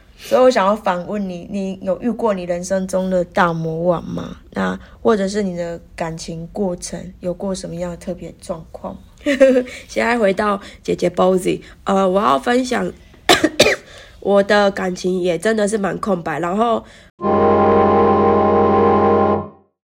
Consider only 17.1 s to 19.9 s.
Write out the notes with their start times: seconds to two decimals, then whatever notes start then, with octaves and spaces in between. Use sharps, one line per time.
17.21 F#2 D#3 G3 G#3 F4